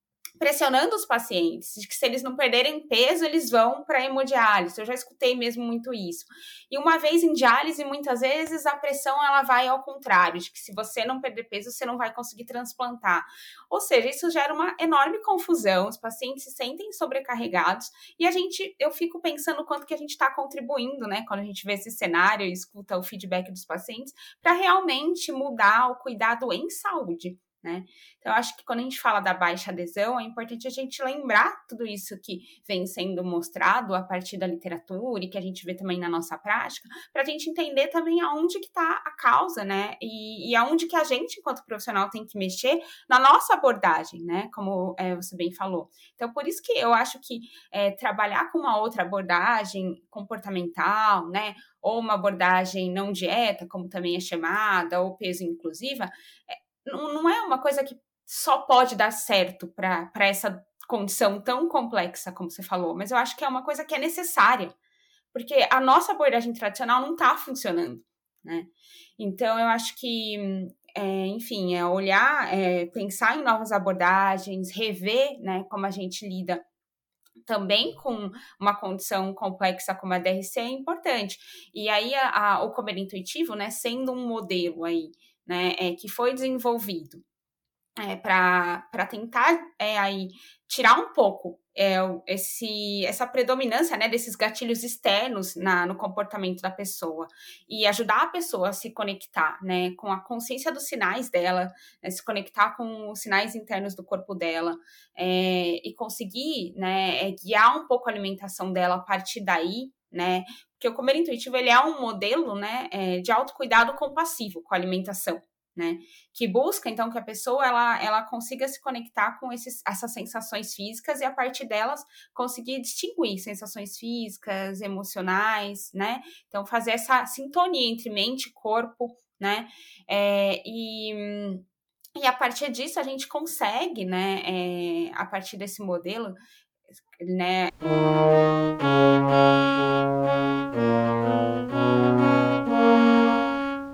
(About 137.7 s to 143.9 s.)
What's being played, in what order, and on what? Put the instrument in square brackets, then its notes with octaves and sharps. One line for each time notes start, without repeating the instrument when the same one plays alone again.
[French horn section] D#3 [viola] E4
[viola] D#4
[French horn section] C#3 [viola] C#4
[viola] C#4
[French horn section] C#3
[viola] C#4
[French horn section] A#2 [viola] A#3
[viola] B3
[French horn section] B2 [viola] C#4
[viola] C#4
[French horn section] A#3 [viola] C#4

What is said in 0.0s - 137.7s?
pressionando os pacientes, de que se eles não perderem peso, eles vão para hemodiálise. Eu já escutei mesmo muito isso. E uma vez em diálise, muitas vezes a pressão ela vai ao contrário, de que se você não perder peso, você não vai conseguir transplantar. Ou seja, isso gera uma enorme confusão, os pacientes se sentem sobrecarregados e a gente, eu fico pensando quanto que a gente está contribuindo, né, quando a gente vê esse cenário e escuta o feedback dos pacientes, para realmente mudar o cuidado em saúde né? Então, eu acho que quando a gente fala da baixa adesão, é importante a gente lembrar tudo isso que vem sendo mostrado a partir da literatura e que a gente vê também na nossa prática, para a gente entender também aonde que está a causa, né? E, e aonde que a gente, enquanto profissional, tem que mexer na nossa abordagem, né? Como é, você bem falou. Então, por isso que eu acho que é, trabalhar com uma outra abordagem comportamental, né? Ou uma abordagem não dieta, como também é chamada, ou peso inclusiva, é, não, não é uma coisa que só pode dar certo para essa condição tão complexa como você falou, mas eu acho que é uma coisa que é necessária, porque a nossa abordagem tradicional não está funcionando, né? Então eu acho que, é, enfim, é olhar, é, pensar em novas abordagens, rever, né, como a gente lida também com uma condição complexa como a DRC é importante. E aí a, a, o comer intuitivo, né, sendo um modelo aí né, é, que foi desenvolvido é, para tentar é, aí tirar um pouco é, esse, essa predominância né, desses gatilhos externos na, no comportamento da pessoa e ajudar a pessoa a se conectar né, com a consciência dos sinais dela, né, se conectar com os sinais internos do corpo dela é, e conseguir né, é, guiar um pouco a alimentação dela a partir daí, né? Porque o comer intuitivo ele é um modelo, né, é, de autocuidado compassivo com a alimentação, né? Que busca então que a pessoa ela, ela consiga se conectar com esses, essas sensações físicas e a partir delas conseguir distinguir sensações físicas, emocionais, né? Então fazer essa sintonia entre mente e corpo, né? É, e e a partir disso a gente consegue, né? É, a partir desse modelo, né?